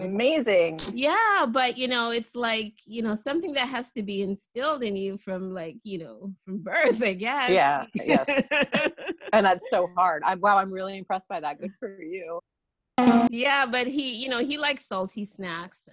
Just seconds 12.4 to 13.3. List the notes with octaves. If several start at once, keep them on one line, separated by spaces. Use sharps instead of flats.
B3
A#3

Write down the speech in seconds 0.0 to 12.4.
amazing. Yeah, but you know, it's like you know something that has to be instilled in you from like you know from birth, I guess. Yeah, yes. and that's so hard. I'm wow, I'm really impressed by that. Good for you.